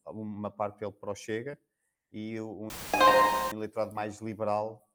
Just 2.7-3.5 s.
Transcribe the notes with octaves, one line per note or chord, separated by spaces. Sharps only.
G#5
C5
A#5